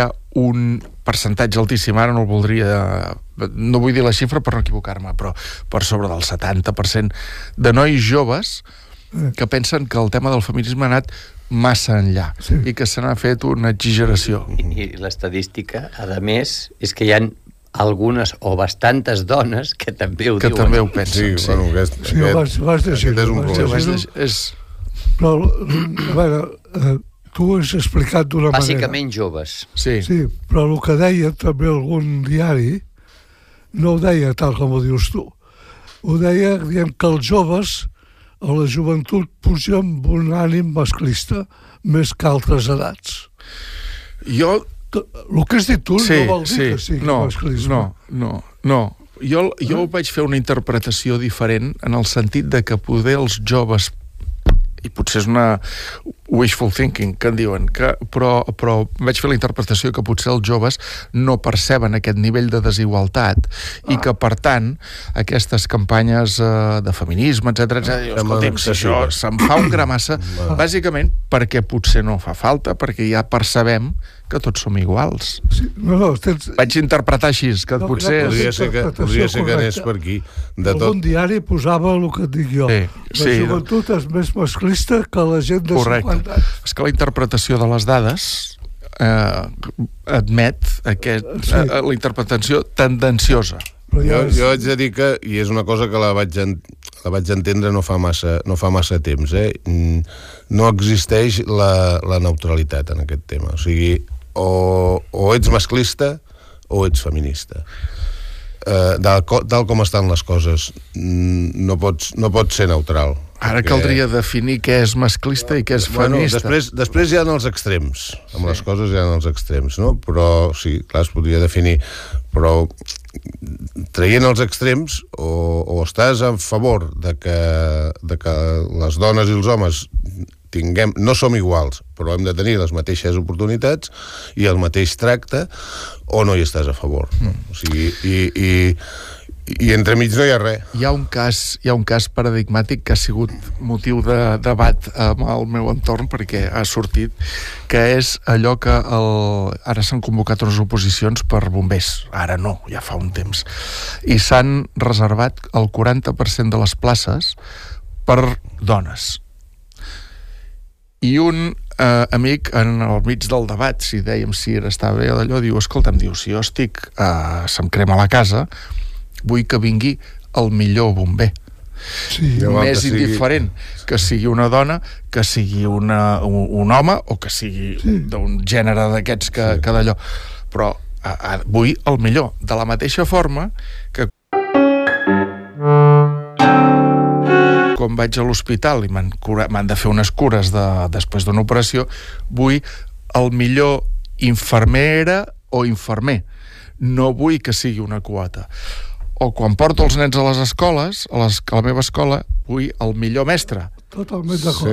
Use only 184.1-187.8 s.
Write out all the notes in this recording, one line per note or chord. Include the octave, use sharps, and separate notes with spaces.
G4
C#4
G#6
G2
D3
D3 F#3 A#3 C4
C#4 F#4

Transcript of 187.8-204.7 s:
quan vaig a l'hospital i m'han de fer unes cures de, després d'una operació, vull el millor infermera o infermer. No vull que sigui una quota. O quan porto els nens a les escoles, a, les, a la meva escola, vull el millor mestre. Totalment d'acord.